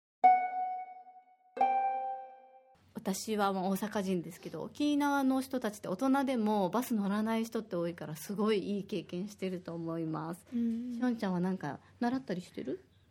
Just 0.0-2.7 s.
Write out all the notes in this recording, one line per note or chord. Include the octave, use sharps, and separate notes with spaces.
F#5
C5 G5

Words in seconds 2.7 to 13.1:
私はまあ大阪人ですけど沖縄の人たちって大人でもバス乗らない人って多いからすごいいい経験してると思います。うん。しおんちゃんはなんか習ったりしてる？